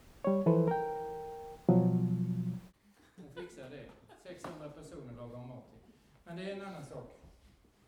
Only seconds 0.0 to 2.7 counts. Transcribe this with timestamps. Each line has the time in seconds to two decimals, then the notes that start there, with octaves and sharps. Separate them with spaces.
0.25 G3 C#5
0.46 E3 F3 A4 B4 C5
0.68 A#4 G5
1.69 B2 F3 F#3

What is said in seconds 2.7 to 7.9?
Hon fixade det. 600 personer lagade hon mat till. Men det är en annan sak.